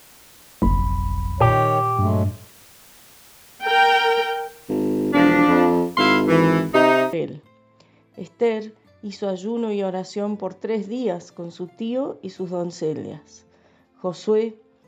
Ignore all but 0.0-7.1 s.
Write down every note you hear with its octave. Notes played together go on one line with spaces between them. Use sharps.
F#1 B1 F2 B5
A#2 D#3 G4 C#5
G2 F#3 G#3 A3
A#4 G5
G#1
E1 F3 D4
F2
G#1 E4 F5 C6
E3
C3 D#4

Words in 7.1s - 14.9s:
él. Esther hizo ayuno y oración por tres días con su tío y sus doncellas. Josué